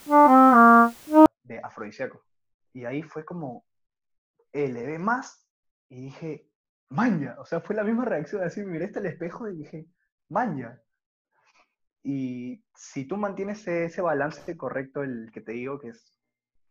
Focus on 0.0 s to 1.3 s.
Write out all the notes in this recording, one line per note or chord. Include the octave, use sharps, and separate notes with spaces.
D4
C4
A#3
D#4